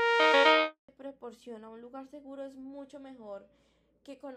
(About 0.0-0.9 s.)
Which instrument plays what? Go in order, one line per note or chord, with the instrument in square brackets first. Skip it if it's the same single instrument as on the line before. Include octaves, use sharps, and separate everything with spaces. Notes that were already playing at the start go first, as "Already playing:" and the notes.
Already playing: [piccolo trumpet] A#4
[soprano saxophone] D#4
C#4
D#4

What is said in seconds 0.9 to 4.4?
proporciona un lugar seguro es mucho mejor que con